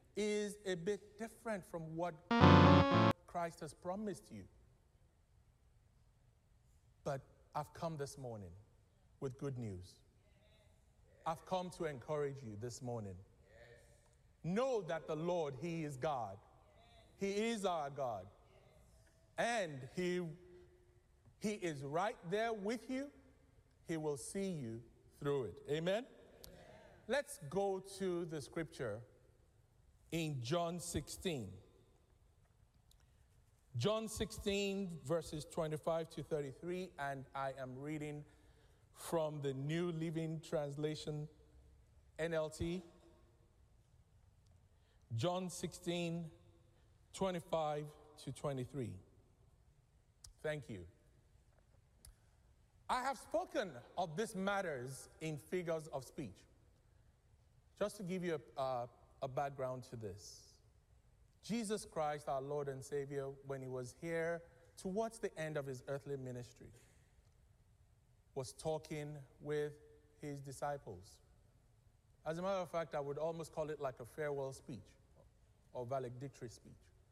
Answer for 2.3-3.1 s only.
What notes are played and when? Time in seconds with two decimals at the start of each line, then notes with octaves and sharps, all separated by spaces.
2.31 A#3
2.41 F#2 D3 F3 B3
2.66 C#4
2.91 A2 F3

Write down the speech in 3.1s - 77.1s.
Christ has promised you. But I've come this morning with good news. I've come to encourage you this morning. Know that the Lord, He is God. He is our God. And he, he is right there with you. He will see you through it. Amen? Let's go to the scripture in John 16. John 16, verses 25 to 33, and I am reading from the New Living Translation, NLT. John 16, 25 to 23. Thank you. I have spoken of these matters in figures of speech. Just to give you a, uh, a background to this Jesus Christ, our Lord and Savior, when he was here towards the end of his earthly ministry, was talking with his disciples. As a matter of fact, I would almost call it like a farewell speech or valedictory speech.